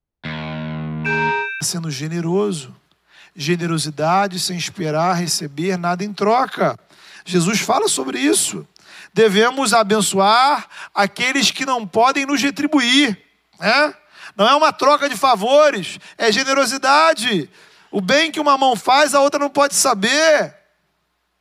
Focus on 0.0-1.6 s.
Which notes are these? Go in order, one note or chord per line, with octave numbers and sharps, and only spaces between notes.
D#2
G#4 A#5 G6 D7 E7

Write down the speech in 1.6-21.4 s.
sendo generoso. Generosidade sem esperar receber nada em troca. Jesus fala sobre isso. Devemos abençoar aqueles que não podem nos retribuir. Né? Não é uma troca de favores, é generosidade. O bem que uma mão faz, a outra não pode saber.